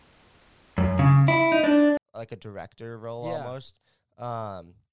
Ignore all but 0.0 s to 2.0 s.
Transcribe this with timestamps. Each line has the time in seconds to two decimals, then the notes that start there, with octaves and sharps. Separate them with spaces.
0.78 F#2
0.99 C#3
1.28 E4
1.52 D#4
1.64 D4